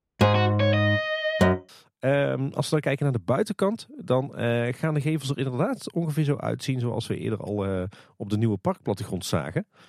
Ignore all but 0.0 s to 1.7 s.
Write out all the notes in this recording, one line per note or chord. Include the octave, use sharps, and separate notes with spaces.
G#2 G#4
F#4
C#5
D#5
F#2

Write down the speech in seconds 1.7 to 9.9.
Um, als we dan kijken naar de buitenkant, dan gaan de gevels er inderdaad ongeveer zo uitzien zoals we eerder al op de nieuwe parkplattegrond zagen.